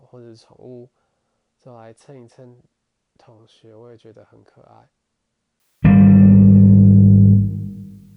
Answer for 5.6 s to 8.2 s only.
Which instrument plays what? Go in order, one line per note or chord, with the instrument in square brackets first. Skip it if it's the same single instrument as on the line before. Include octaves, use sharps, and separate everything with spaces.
[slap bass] G#1 G3 A#3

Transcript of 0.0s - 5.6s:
或者宠物走来蹭一蹭同学，我也觉得很可爱。